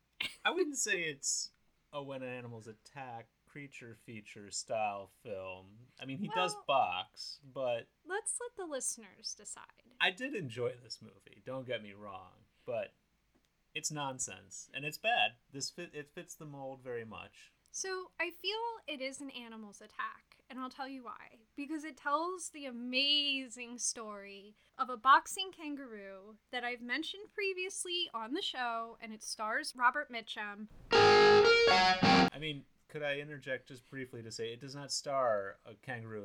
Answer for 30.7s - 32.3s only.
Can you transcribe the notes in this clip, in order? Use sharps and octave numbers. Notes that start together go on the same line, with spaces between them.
G#4 A#4
A#4
C#5 F#5
F#3 C4 A#4 C#5 G5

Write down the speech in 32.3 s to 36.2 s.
I mean, could I interject just briefly to say it does not star a kangaroo.